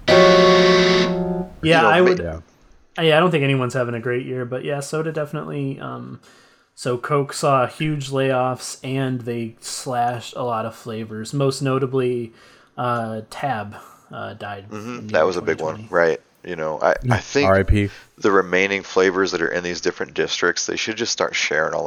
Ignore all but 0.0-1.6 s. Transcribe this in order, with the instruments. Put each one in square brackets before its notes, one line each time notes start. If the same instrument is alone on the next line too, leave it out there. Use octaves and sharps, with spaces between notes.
[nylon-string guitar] F3 F#3 G4 [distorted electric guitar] A3 B3 [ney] F#4 [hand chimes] D#5